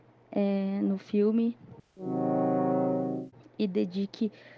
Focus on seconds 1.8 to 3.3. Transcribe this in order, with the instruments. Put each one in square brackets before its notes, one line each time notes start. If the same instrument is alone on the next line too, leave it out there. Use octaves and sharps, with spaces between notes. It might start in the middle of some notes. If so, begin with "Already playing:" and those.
[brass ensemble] C3 D#3 F#3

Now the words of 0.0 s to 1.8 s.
é, no filme